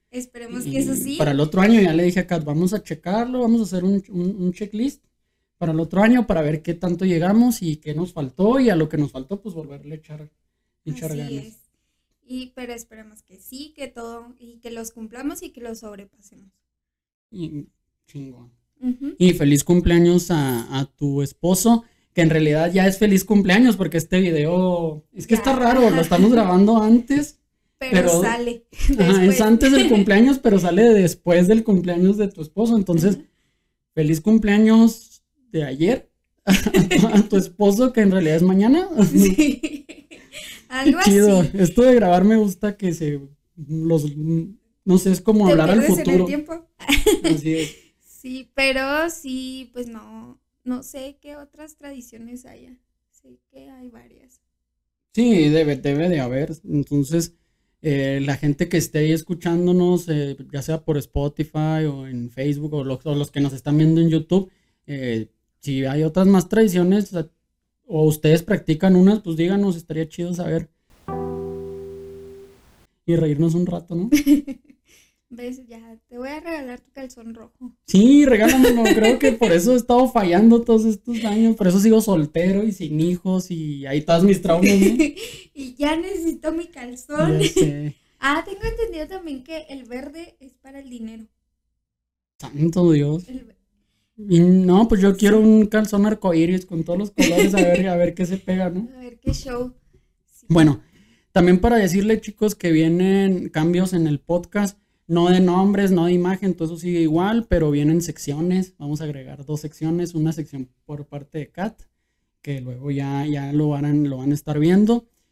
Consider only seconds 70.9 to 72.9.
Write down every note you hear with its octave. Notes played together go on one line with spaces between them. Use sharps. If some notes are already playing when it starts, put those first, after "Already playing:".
E2 B3 G4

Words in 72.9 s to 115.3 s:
y reírnos un rato, ¿no? ¿Ves? Ya, te voy a regalar tu calzón rojo. Sí, regálamelo. Creo que por eso he estado fallando todos estos años. Por eso sigo soltero y sin hijos y ahí todas mis traumas, y ya necesito mi calzón. Ah, tengo entendido también que el verde es para el dinero. Santo Dios. Y no, pues yo quiero un calzón arcoíris con todos los colores a ver, a ver qué se pega, ¿no? A ver qué show. Bueno, también para decirle, chicos, que vienen cambios en el podcast no de nombres, no de imagen, todo eso sigue igual, pero vienen secciones. Vamos a agregar dos secciones, una sección por parte de Kat, que luego ya, ya lo, van, lo van a estar viendo.